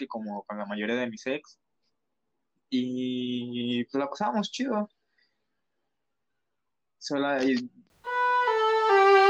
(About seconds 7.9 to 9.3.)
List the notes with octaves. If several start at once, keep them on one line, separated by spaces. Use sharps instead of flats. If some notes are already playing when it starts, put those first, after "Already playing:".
B4
A4
G4